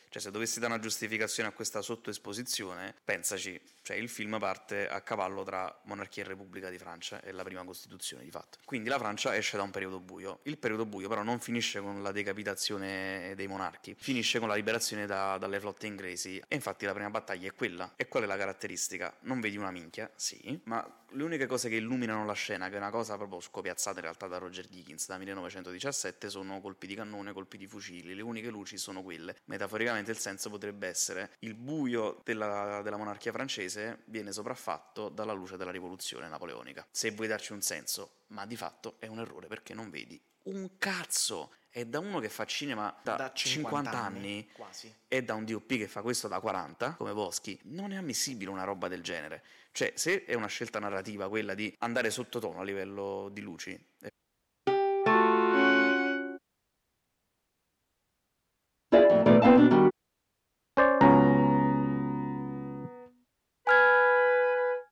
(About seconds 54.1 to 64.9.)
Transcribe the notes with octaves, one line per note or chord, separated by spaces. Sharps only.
G4
A3 F4 F#4
C#4 F#5
E4 F4 G#4 D5 E5
F2 A2
G#2 B2 E3 A3 D#4 D5
B3 C4 E4 F5 A5
B2 D4
D#3 G3 F#4
C#4 C5 D5
C#2 F#3 B3 C#4 A#5
B4 G#5 F6 G#6